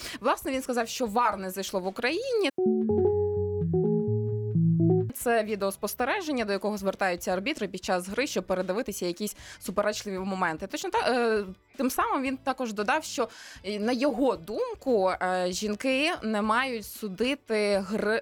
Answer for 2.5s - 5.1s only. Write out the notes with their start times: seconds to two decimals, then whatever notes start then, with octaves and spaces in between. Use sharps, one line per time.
2.58 F#4
2.66 A3
2.89 F#2 G#4
2.98 F#4
3.05 G#4
3.13 F#2
3.36 F#2
3.61 E3
3.73 F#4
3.84 A3 G#4
4.07 A2
4.32 A2
4.55 E3
4.79 A2 E4
4.90 F#4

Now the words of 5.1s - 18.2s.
Це відеоспостереження, до якого звертаються арбітри під час гри, щоб передивитися якісь суперечливі моменти. Точно так. е, Тим самим він також додав, що е, на його думку е, жінки не мають судити е,